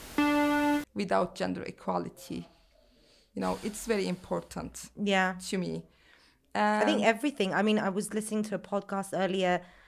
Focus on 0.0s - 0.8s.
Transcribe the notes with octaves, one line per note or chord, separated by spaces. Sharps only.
D4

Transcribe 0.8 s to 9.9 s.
without gender equality. You know, it's very important. Yeah. To me. Um, I think everything. I mean, I was listening to a podcast earlier